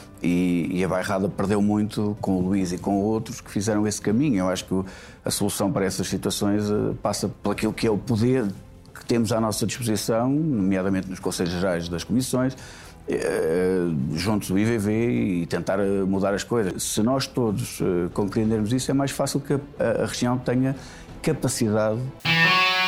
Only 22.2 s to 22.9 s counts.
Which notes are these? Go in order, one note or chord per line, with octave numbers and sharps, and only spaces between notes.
E3
F#3